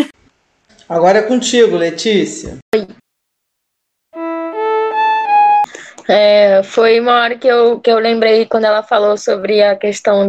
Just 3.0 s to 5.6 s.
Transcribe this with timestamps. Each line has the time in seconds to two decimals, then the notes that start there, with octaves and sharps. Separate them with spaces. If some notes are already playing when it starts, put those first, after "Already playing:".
4.16 E4
4.55 A4
4.94 A5
5.28 G#5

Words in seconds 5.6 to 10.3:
É, foi uma hora que eu, que eu lembrei quando ela falou sobre a questão